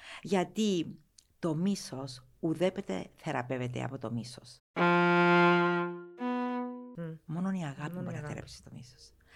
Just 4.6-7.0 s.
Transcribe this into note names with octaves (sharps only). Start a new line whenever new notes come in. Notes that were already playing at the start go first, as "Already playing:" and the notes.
F3
B3